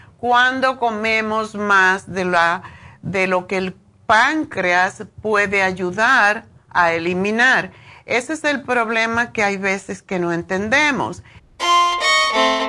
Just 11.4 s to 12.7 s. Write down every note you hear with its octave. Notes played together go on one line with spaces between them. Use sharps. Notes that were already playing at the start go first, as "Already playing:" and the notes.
F4 C6
D#5 C#6
A3 C4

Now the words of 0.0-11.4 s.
cuando comemos más de, la, de lo que el páncreas puede ayudar a eliminar. Ese es el problema que hay veces que no entendemos.